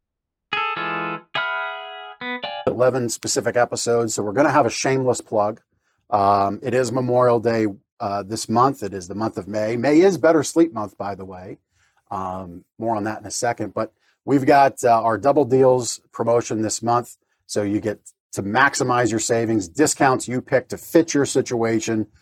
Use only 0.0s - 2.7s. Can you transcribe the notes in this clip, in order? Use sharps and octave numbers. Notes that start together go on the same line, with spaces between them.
G#4 A4
E3 G#3 F4 G#4 A4
G#4 E5 F#5 B5 F6
B3
D5 F5 G5 G#5